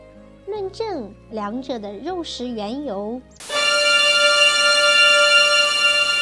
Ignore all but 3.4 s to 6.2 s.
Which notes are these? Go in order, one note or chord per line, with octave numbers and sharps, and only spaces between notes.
D5 F6